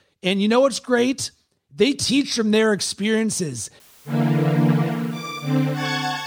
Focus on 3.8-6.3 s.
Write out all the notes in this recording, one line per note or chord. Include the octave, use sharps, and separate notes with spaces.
D3 E3 A#3
D6
D3 C4
F#5 A5 C#6 G#6